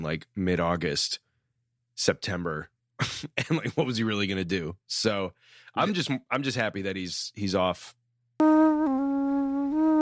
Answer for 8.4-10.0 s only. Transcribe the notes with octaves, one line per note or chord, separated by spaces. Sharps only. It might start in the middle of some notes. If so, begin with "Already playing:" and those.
Already playing: D#4
C4
C#4
D#4